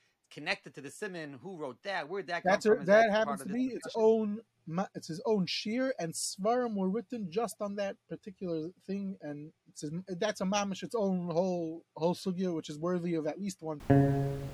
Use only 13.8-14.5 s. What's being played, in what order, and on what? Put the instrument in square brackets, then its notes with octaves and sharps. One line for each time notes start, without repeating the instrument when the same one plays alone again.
[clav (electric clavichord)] C#3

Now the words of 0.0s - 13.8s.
connected to the simon. Who wrote that? Where that That's come a, from? that, that happens to be its own it's his own shear, and svarim were written just on that particular thing, and his, that's a mamish its own whole whole sugya, which is worthy of at least one